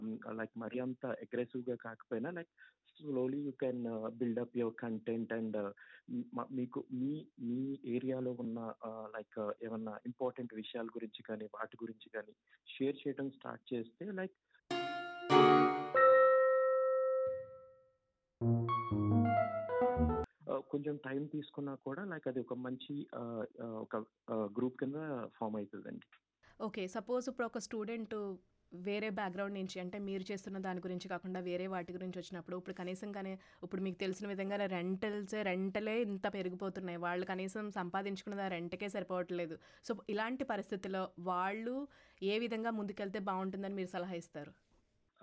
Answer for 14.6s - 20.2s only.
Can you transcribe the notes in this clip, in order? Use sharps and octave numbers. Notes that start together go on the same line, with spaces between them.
F4
D3 A#3 F#4 G#4
C5 E6 A#6
A#2
C#6
G#2
A#3
F5
E5
B4
B3
D#2
A4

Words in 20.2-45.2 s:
uh, కొంచెం టైం తీసుకున్నా కూడా లైక్ అది ఒక మంచి ఒక గ్రూప్ కింద ఫామ్ అవుతుందండి. ఓకే సపోజ్ ఇప్పుడు ఒక స్టూడెంట్ వేరే బ్యాక్గ్రౌండ్ నుంచి అంటే మీరు చేస్తున్న దాని గురించి కాకుండా వేరే వాటి గురించి వచ్చినప్పుడు ఇప్పుడు కనీసం కానీ ఇప్పుడు మీకు తెలిసిన విధంగా రెంటల్సే రెంటలే ఇంత పెరిగిపోతున్నాయి. వాళ్ళు కనీసం సంపాదించుకున్నది ఆ రెంట్కే సరిపోవట్లేదు. సో ఇలాంటి పరిస్థితుల్లో వాళ్ళు ఏ విధంగా ముందుకెళ్తే బాగుంటుందని మీరు సలహా ఇస్తారు?